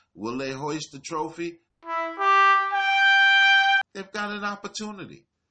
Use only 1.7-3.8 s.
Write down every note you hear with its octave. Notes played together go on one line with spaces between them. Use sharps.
E4
G4
G5